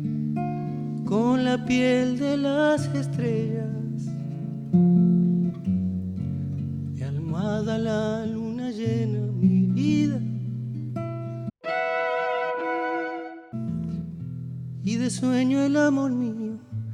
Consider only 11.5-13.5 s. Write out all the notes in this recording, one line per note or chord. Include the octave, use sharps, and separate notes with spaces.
B4 E5 F#5
E4 F#5